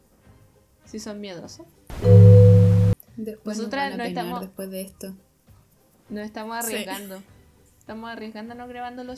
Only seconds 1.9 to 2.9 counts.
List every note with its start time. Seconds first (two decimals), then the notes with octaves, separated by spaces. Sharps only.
2.02 G#2 F3 B4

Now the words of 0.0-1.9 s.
si son miedosos.